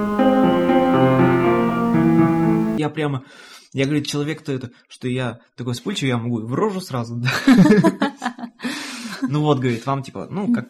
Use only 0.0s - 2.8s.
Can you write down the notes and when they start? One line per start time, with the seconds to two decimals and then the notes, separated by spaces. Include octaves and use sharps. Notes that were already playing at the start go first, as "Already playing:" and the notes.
Already playing: G#3
0.19 C4
0.43 F3
0.69 C4
0.93 C3
1.19 F3
1.43 A#3
1.68 A#3
1.94 E3
2.19 E3
2.43 A3